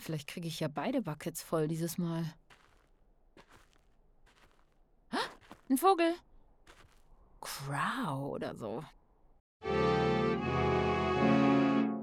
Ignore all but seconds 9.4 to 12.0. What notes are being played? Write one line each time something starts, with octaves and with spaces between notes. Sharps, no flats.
D#2 C#3 F3 G#3 G4 A4
E2 C3 E3 G#3 F#4 G#4
C#3 F3 A3 C#4